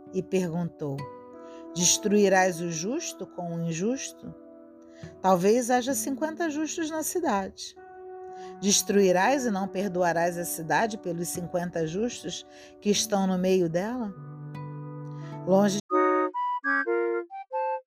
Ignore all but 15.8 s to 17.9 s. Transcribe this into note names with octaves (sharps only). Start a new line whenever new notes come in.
D#4 F#4 C#5 D#6
B5
C#4 D6 G6 G#6
F4 A#4
G5
C5 A5